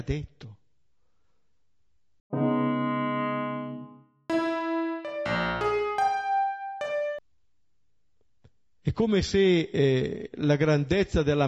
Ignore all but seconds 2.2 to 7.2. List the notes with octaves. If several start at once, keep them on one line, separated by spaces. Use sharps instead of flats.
C#3 G#3 B3 D#4
E4
D5
A#1
G#4
G5
D5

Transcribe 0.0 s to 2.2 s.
detto.